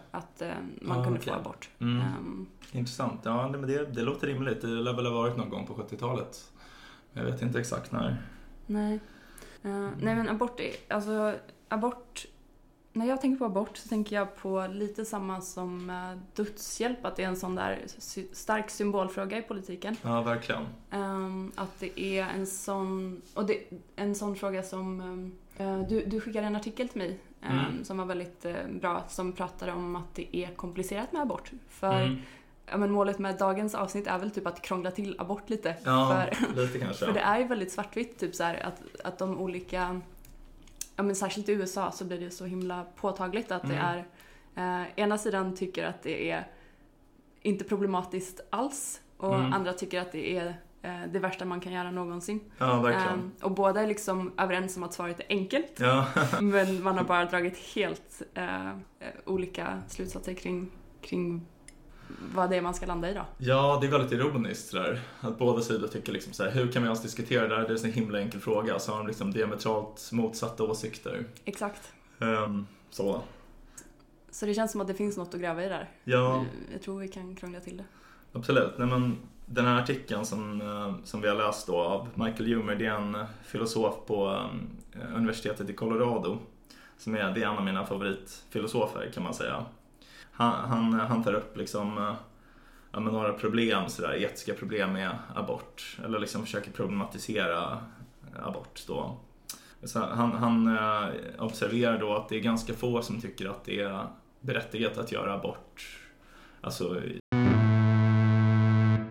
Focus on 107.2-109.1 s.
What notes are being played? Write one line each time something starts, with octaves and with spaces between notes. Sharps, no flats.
B2
G2
A2